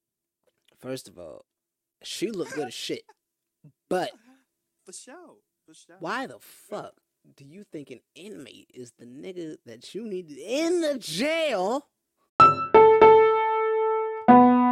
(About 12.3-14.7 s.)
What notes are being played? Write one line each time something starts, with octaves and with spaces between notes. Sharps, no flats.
E6
A4
A4
B3